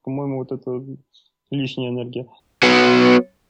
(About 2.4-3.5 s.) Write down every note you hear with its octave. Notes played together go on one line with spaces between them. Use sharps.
F#3 B3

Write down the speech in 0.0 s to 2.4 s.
По-моему, вот это лишняя энергия.